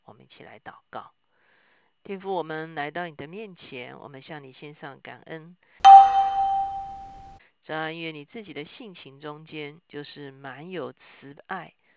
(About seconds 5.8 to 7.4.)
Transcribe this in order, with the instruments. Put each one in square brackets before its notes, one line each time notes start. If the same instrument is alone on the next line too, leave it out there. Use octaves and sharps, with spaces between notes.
[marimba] G5